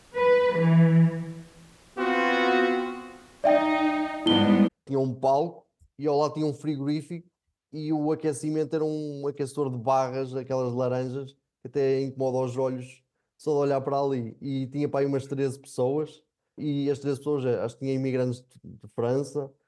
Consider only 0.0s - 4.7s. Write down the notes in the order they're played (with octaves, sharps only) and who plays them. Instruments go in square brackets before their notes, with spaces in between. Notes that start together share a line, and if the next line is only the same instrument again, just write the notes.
[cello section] B4
E3
[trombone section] B3 C4 F4 F#4
[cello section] D#4 [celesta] D5 E5 G5
[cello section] G#2 G3 B3 [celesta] E4 G7